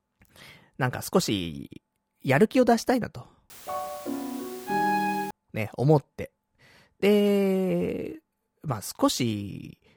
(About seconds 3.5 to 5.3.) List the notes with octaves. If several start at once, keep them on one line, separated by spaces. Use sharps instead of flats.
D5 F#5 C#6
B3 C#4 F4
F#4
D#3 G3 D#4 G#5